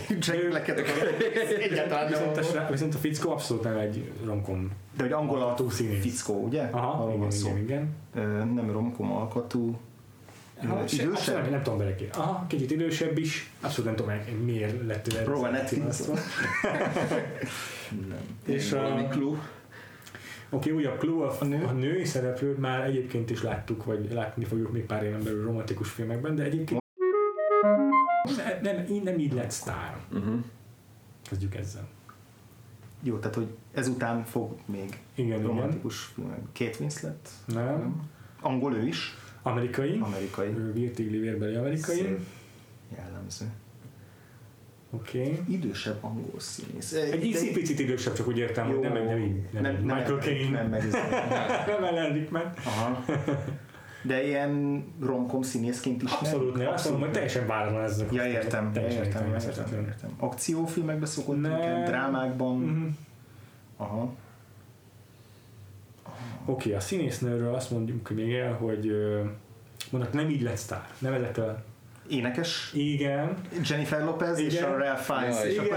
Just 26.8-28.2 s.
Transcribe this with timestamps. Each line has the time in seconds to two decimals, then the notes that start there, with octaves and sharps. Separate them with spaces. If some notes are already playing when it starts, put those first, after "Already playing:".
27.00 F#4
27.13 G#4
27.38 D#5
27.50 G#4
27.63 G#3
27.77 C#4
27.92 C6
28.08 F5